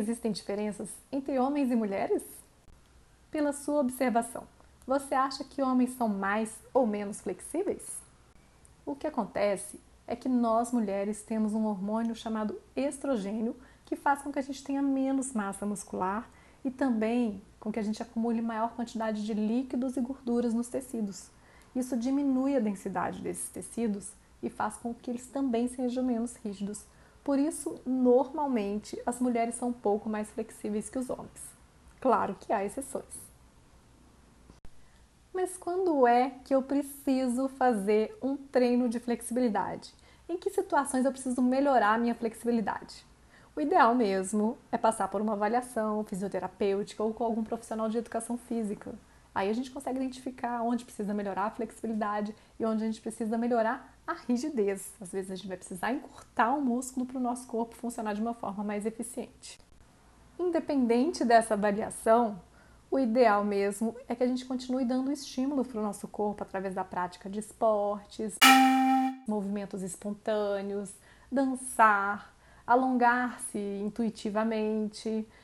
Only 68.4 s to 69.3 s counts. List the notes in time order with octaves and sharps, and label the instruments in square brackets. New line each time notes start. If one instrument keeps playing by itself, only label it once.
[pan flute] C4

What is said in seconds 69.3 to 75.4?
movimentos espontâneos, dançar, alongar-se intuitivamente.